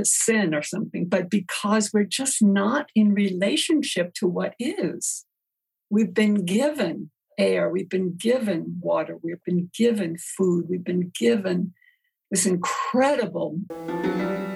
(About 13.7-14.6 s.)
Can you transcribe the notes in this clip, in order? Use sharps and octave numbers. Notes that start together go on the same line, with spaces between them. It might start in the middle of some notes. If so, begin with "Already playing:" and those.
Already playing: E3
F3
F#3
G3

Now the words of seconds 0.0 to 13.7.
sin or something, but because we're just not in relationship to what is. We've been given air, we've been given water, we've been given food, we've been given this incredible